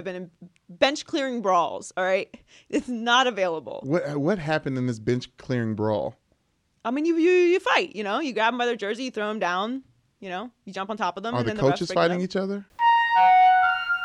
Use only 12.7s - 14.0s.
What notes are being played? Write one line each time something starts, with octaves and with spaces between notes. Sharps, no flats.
A#5
F#5
F6